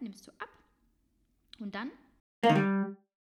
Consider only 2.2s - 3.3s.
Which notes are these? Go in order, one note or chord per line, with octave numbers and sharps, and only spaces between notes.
A#3
D#3
G3